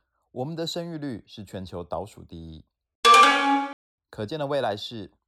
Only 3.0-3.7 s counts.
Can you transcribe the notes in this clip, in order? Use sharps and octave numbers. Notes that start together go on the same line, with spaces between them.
A#3
C4
C#4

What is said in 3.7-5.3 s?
可见的未来是，